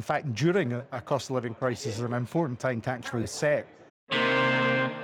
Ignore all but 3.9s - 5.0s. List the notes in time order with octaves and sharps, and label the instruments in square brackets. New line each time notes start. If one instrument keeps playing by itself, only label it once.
[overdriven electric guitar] C3 [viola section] D#3 A#3 D4 [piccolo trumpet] C5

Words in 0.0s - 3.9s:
fact, during a, a cost of living crisis is an important time to actually set